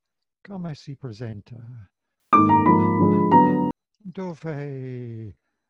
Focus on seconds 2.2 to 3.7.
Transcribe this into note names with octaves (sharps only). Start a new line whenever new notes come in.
G#2 D#3 A#3 D6
A#5
G#2 F3 A#3 B5
D3 F3 G#3
D3 F#3 B3 A#5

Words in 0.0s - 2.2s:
come si presenta,